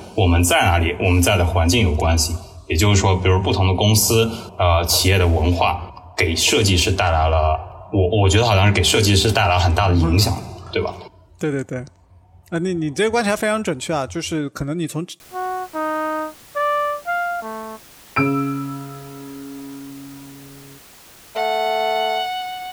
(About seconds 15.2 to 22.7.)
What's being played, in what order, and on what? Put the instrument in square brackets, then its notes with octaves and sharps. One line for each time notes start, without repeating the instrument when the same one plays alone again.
[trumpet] F#4
D#4
D5
F5
A3
[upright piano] C#3 E6 D7
[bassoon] A3 [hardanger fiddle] F#5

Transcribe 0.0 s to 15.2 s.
我们在哪里，我们在的环境有关系。也就是说，比如不同的公司，呃，企业的文化给设计师带来了，我我觉得好像是给设计师带来很大的影响，对吧？对对对，啊，你你这个观察非常准确啊，就是可能你从